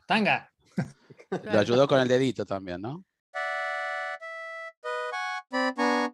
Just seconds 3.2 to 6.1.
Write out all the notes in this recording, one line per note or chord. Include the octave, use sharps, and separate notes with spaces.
D5 E5 F#5
E5
B4 D#5
F#5 G#5 C#6
C4 D5 B5
B3 D4 G#5 A#5 C#6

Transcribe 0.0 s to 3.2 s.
Tanga. Lo ayudó con el dedito también, ¿no?